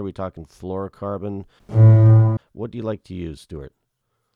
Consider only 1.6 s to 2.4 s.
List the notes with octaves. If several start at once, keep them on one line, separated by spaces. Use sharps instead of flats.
A2